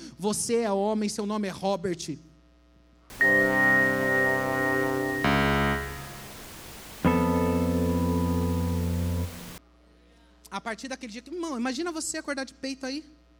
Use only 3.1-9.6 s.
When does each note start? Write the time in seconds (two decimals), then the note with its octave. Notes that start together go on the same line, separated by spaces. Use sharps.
3.21 G2 C3 A#6
5.24 C#2
7.05 F2 B3 A4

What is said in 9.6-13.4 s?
a partir daquele dia que, irmão, imagina você acordar de peito aí.